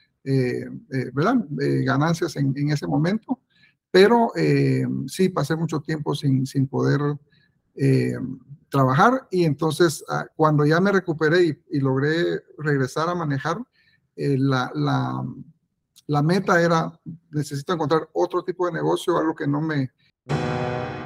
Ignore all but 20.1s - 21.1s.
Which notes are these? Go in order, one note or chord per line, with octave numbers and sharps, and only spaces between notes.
F#1 D#2 G#2 B2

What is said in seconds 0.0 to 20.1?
eh, eh. Eh, ganancias en, ese momento. Pero sí, pasé mucho tiempo sin, poder trabajar y entonces ah, cuando ya me recuperé y, logré regresar a manejar, la, la meta era, necesito encontrar otro tipo de negocio, algo que no me,